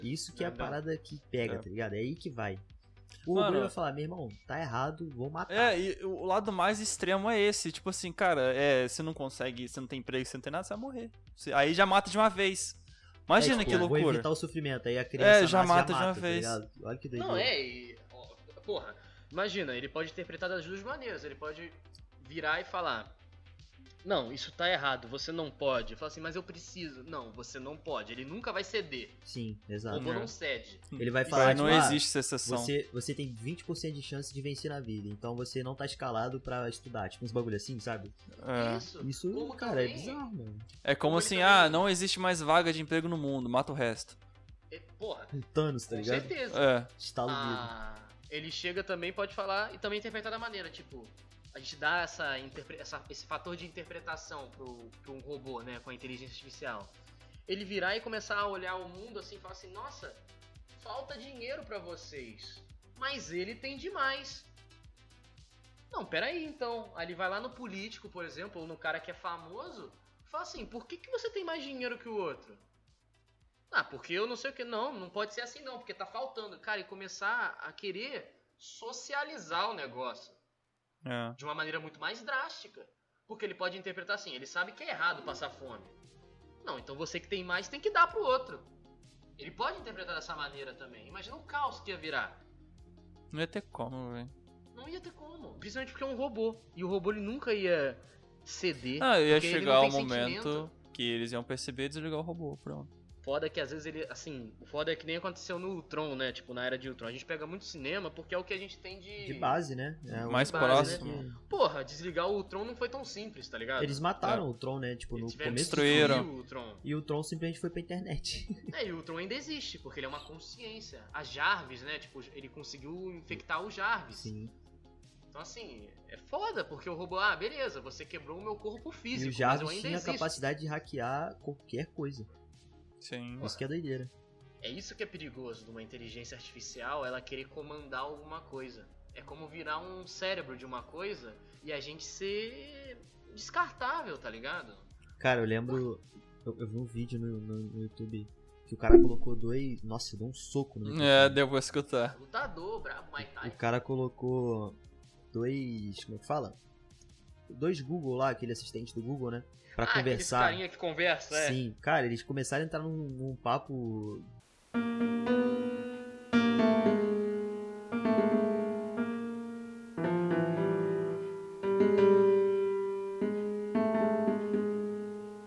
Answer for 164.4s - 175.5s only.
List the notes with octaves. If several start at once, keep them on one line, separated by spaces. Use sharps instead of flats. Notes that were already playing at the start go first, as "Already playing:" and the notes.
A#3
A#3
B3
A#3
A3
G#3
A#3
A3
G#3
A3
A#3
E3
F3
E3
G3
G3
G#3
G3
G#3
A3
A3
G#3
G#3
G#3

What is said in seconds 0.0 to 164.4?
Isso que é a parada que pega, É. tá ligado? É aí que vai. O Mano, robô vai falar, meu irmão, tá errado, vou matar. É, e o lado mais extremo é esse. Tipo assim, cara, é, você não consegue, você não tem emprego, você não tem nada, você vai morrer. Você- aí já mata de uma vez. Imagina É, tipo, que Vou loucura. evitar o sofrimento. Aí a criança É, já nasce, mata de uma tá vez. Olha que doideira. Não, é, e. ó, Porra, imagina, ele pode interpretar das duas maneiras. Ele pode virar e falar: Não, isso tá errado, você não pode. Fala assim, mas eu preciso. Não, você não pode. Ele nunca vai ceder. Sim, O exato. robô É. não cede. Ele vai falar, Mas não tipo, ah, existe essa exceção. Você, você tem 20% de chance de vencer na vida, então você não tá escalado pra estudar. Tipo uns bagulho assim, sabe? É. Isso. Isso, Como cara, é também- bizarro, mano. É como assim, também- ah, não existe mais vaga de emprego no mundo, mata o resto. É, Porra, Um Thanos, tá com ligado? certeza. É. Estalo. Ah, ele chega também, pode falar e também interpretar da maneira, tipo, a gente dá essa, essa- esse fator de interpretação pro um robô, né, com a inteligência artificial. Ele virar e começar a olhar o mundo assim e falar assim, nossa, falta dinheiro pra vocês, mas ele tem demais. Não, peraí então. Aí ele vai lá no político, por exemplo, ou no cara que é famoso, fala assim, por que, que você tem mais dinheiro que o outro? Ah, porque eu não sei o que. Não, não pode ser assim não, porque tá faltando. Cara, e começar a querer socializar o negócio É. de uma maneira muito mais drástica. Porque ele pode interpretar assim, ele sabe que é errado passar fome. Não, então você que tem mais tem que dar pro outro. Ele pode interpretar dessa maneira também. Imagina o caos que ia virar. Não ia ter como, velho. Não ia ter como. Principalmente porque é um robô. E o robô ele nunca ia ceder. Ah, ia chegar o momento sentimento. que eles iam perceber e desligar o robô, pronto. Foda é que às vezes ele, assim, o foda é que nem aconteceu no Ultron, né? Tipo, na era de Ultron. A gente pega muito cinema porque é o que a gente tem de. De base, né? É o Mais base, próximo. né? Porra, desligar o Ultron não foi tão simples, tá ligado? Eles mataram o Tron, né? Tipo, Eles no começo. Destruíram. o Ultron. E o Tron simplesmente foi pra internet. É, e o Ultron ainda existe, porque ele é uma consciência. A Jarvis, né? Tipo, ele conseguiu infectar o Jarvis. Sim. Então, assim, é foda, porque o robô, ah, beleza, você quebrou o meu corpo E físico, o mas eu Jarvis ainda tinha a capacidade de hackear qualquer coisa. Sim. Isso que é doideira. É isso que é perigoso de uma inteligência artificial, ela querer comandar alguma coisa. É como virar um cérebro de uma coisa e a gente ser descartável, tá ligado? Cara, eu lembro. Eu, eu vi um vídeo no, no- no YouTube que o cara colocou dois. Nossa, deu um soco no É, microfone. deu pra escutar. Lutador, brabo, Muay O cara colocou dois. Como é que fala? Dois Google lá, aquele assistente do Google, né? Pra ah, conversar. carinha que conversa, é. Sim, cara, eles começaram a entrar num, num papo